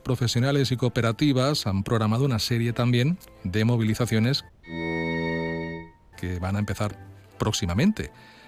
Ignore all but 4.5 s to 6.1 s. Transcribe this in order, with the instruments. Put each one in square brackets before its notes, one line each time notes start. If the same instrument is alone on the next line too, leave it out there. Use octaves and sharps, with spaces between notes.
[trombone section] E2 [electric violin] A#5 C#7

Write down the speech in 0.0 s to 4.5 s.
profesionales y cooperativas han programado una serie también de movilizaciones